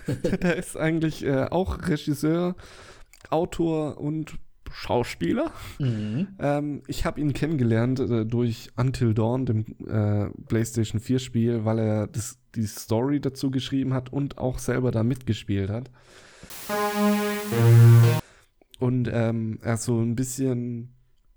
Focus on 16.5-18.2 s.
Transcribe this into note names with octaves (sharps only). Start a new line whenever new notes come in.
G#3
A#2
D#3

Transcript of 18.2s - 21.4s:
Und ähm, er so ein bisschen